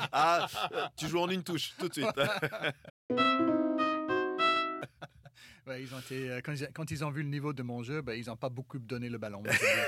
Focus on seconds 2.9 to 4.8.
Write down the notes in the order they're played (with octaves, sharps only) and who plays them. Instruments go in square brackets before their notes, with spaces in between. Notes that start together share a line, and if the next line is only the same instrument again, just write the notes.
[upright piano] B3
[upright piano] C4 [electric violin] E5
[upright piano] E4
D#4
[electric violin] D#5
[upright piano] F#4 [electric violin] C5
[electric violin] E5